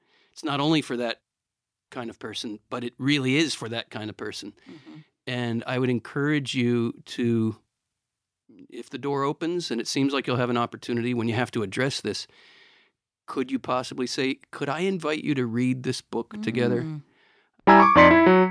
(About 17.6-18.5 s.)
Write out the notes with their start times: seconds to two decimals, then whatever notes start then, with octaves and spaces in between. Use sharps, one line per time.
17.67 G3 E4 G#5 A#5 E6 G#6
17.80 C#6 D6
17.95 F2 D#4 D5 C6 B6 C#7
18.11 E4
18.26 F#3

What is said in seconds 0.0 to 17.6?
It's not only for that kind of person, but it really is for that kind of person. And I would encourage you to, if the door opens and it seems like you'll have an opportunity when you have to address this, could you possibly say, Could I invite you to read this book together? Mm.